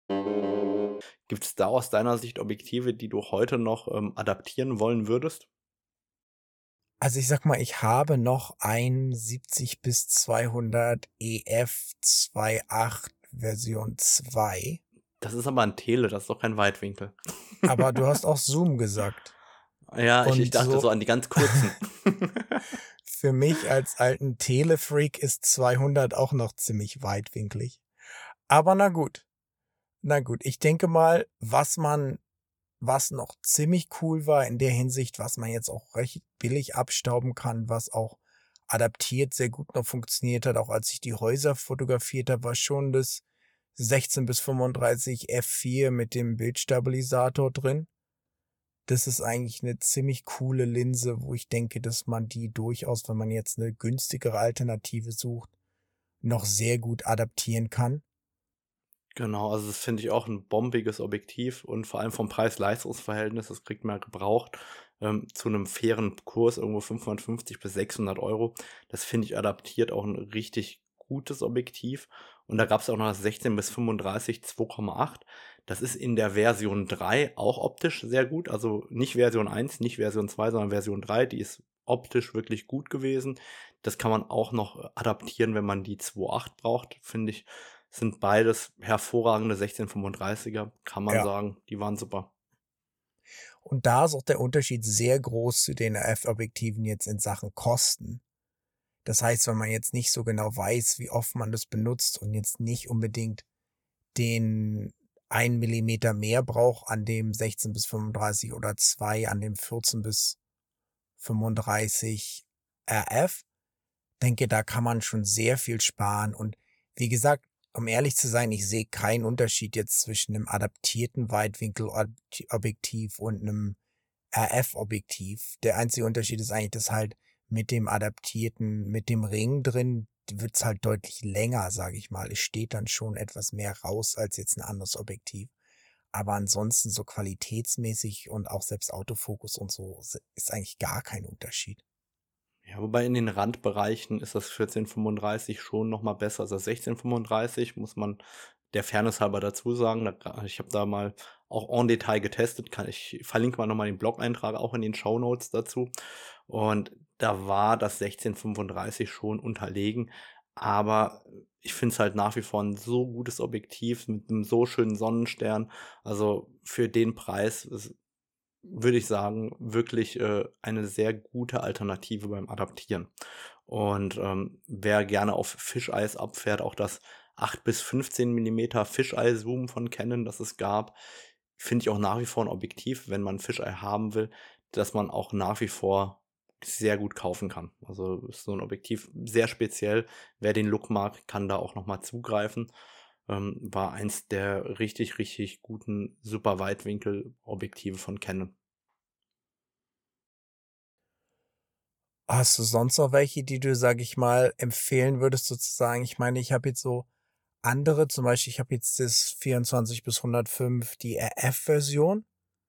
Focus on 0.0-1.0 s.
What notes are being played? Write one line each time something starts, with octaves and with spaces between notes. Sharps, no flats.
G2
G#2
G2
G#2
G2
G#2